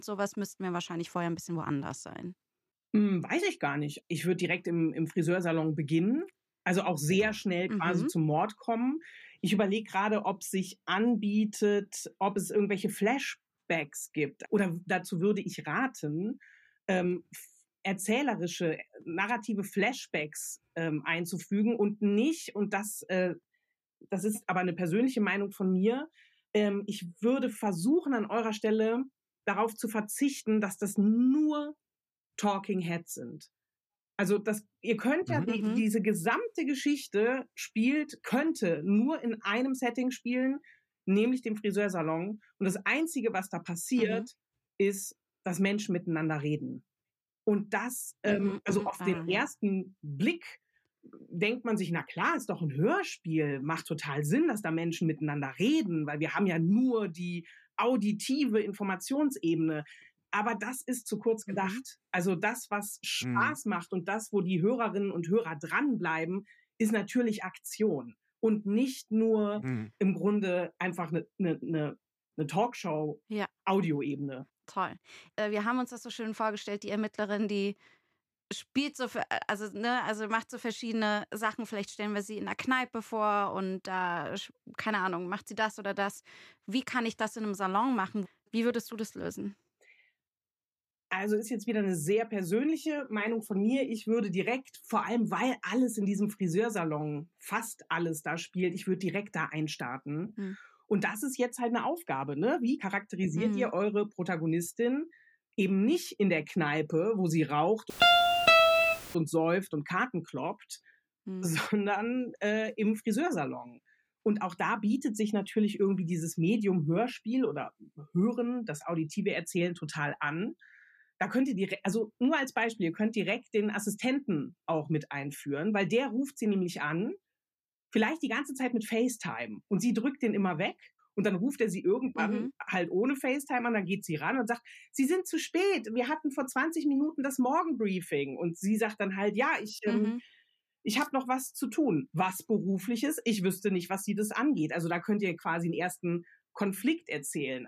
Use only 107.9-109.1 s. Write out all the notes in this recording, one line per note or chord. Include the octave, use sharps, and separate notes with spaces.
F5
E5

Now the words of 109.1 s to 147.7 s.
und säuft und Karten kloppt, mhm. sondern äh, im Friseursalon. Und auch da bietet sich natürlich irgendwie dieses Medium Hörspiel oder Hören, das auditive Erzählen total an. Da könnt ihr direkt, also nur als Beispiel, ihr könnt direkt den Assistenten auch mit einführen, weil der ruft sie nämlich an, vielleicht die ganze Zeit mit FaceTime und sie drückt den immer weg und dann ruft er sie irgendwann mhm. halt ohne FaceTime an, dann geht sie ran und sagt, Sie sind zu spät. Wir hatten vor 20 Minuten das Morgenbriefing. Und sie sagt dann halt, ja, ich, ähm, mhm. ich habe noch was zu tun. Was berufliches? Ich wüsste nicht, was sie das angeht. Also da könnt ihr quasi einen ersten Konflikt erzählen.